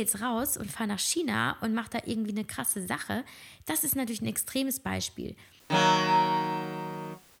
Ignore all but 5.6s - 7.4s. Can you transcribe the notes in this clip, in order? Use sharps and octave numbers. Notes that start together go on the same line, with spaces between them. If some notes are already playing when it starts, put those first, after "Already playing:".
D#3 F#3 A#3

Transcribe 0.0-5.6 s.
jetzt raus und fahr nach China und mach da irgendwie eine krasse Sache. Das ist natürlich ein extremes Beispiel.